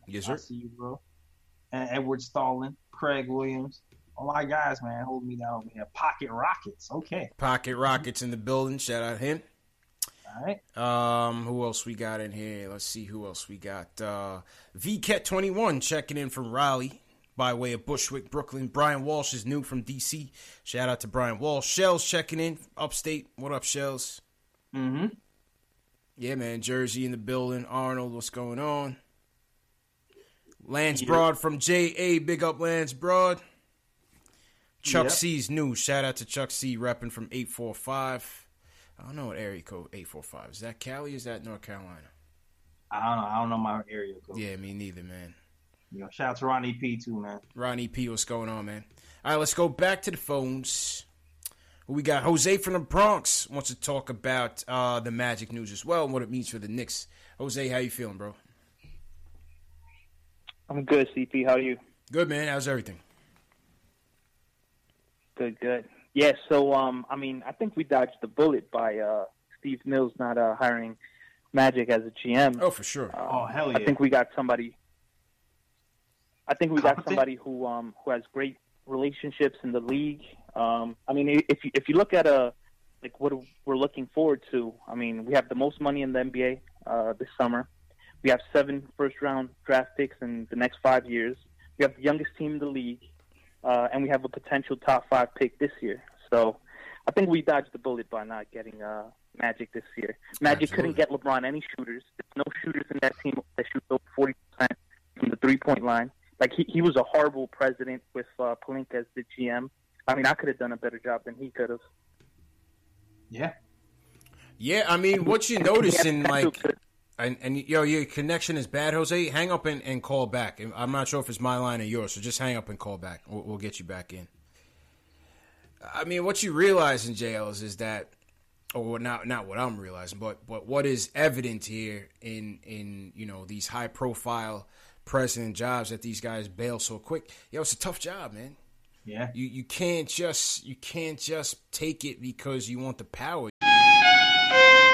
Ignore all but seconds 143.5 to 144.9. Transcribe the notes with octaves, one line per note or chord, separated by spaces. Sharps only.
G#5
F#5
C5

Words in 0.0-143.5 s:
Yes, sir. I see you, bro. And Edward Stalling, Craig Williams. All my guys, man, holding me down over here. Pocket Rockets. Okay. Pocket Rockets in the building. Shout out him. All right. Um, who else we got in here? Let's see who else we got. Uh, VCat21 checking in from Raleigh by way of Bushwick, Brooklyn. Brian Walsh is new from DC. Shout out to Brian Walsh. Shells checking in upstate. What up, Shells? Mm-hmm. Yeah, man. Jersey in the building. Arnold, what's going on? Lance Broad from JA. Big up, Lance Broad. Chuck yep. C's new. Shout out to Chuck C. repping from 845. I don't know what area code eight four five is. That Cali? is that North Carolina? I don't know. I don't know my area code. Yeah, me neither, man. You know, shout out to Ronnie P too, man. Ronnie P, what's going on, man? All right, let's go back to the phones. We got Jose from the Bronx wants to talk about uh, the Magic news as well and what it means for the Knicks. Jose, how you feeling, bro? I'm good, CP. How are you? Good, man. How's everything? Good, good. Yeah, so um, I mean, I think we dodged the bullet by uh, Steve Mills not uh, hiring Magic as a GM. Oh, for sure. Um, Oh, hell yeah. I think we got somebody. I think we got Competent? somebody who um who has great relationships in the league. Um, I mean, if you if you look at a like what we're looking forward to, I mean, we have the most money in the NBA uh, this summer. We have seven first round draft picks in the next five years. We have the youngest team in the league, uh, and we have a potential top five pick this year. So, I think we dodged the bullet by not getting uh, Magic this year. Magic couldn't get LeBron any shooters. There's no shooters in that team that shoot over forty percent from the three point line. Like he, he was a horrible president with uh, Pelinka as the GM. I mean, I could have done a better job than he could have. Yeah. Yeah, I mean, what you notice in like, good. And, and yo, your connection is bad, Jose. Hang up and, and call back. I'm not sure if it's my line or yours, so just hang up and call back. We'll, we'll get you back in. I mean, what you realize in jails is that, or not not what I'm realizing, but but what is evident here in in you know these high profile president jobs that these guys bail so quick. Yo, it's a tough job, man. Yeah. You you can't just you can't just take it because you want the power.